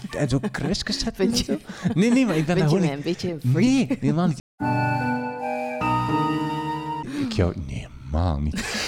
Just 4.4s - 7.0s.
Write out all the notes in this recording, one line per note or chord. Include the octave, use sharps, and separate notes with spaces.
G2 B2 D3 G5 A5 F#6
B3
D#5 G5 G#5
B1 A#5 B5 D#6 E7
D2 D#3 D#6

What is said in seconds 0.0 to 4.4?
en zo kruisjes zetten? Je, nee, nee, maar ik ben daar gewoon... een beetje... Nee, helemaal niet.